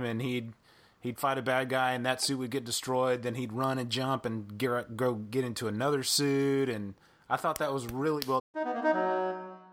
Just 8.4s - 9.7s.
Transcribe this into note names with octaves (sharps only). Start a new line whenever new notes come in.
D#4
B3
A#3
D#4
F#3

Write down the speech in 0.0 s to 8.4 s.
and he'd he'd fight a bad guy, and that suit would get destroyed. Then he'd run and jump and get, go get into another suit, and I thought that was really well.